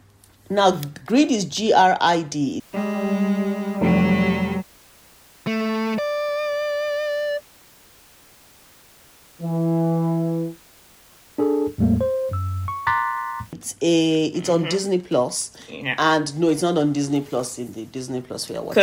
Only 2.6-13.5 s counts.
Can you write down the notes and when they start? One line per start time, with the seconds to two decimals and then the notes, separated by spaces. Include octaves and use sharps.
2.74 G3 G#3
3.81 F1 F#3
5.47 A3
5.98 D5
9.42 E3
11.38 D4 G#4 A4
11.78 E2 A2 G3 A3 A#3
12.01 C5
12.31 F#2 E6
12.68 C#6
12.87 A#5 C6 D6 F#6 A6 B6